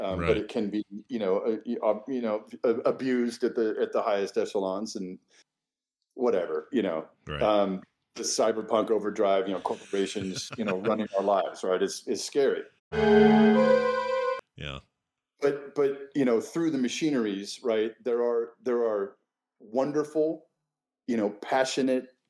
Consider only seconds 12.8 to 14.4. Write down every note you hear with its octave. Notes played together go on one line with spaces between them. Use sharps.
D#2 A3 G#4 F#5 G6
B4 C5 D7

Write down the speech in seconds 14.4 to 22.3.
yeah But but you know, through the machineries, right, there are there are wonderful, you know, passionate,